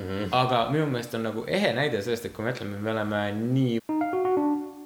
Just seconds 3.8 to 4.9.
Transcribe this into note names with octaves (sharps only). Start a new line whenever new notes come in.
D#4
F5
F#4
F#4
D4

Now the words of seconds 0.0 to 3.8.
-hmm. aga minu meelest on nagu ehe näide sellest, et kui me ütleme, me oleme nii